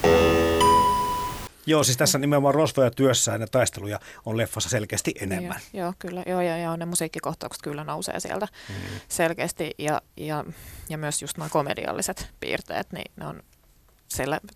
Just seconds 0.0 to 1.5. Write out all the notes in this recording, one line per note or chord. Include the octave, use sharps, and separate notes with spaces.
E2
B5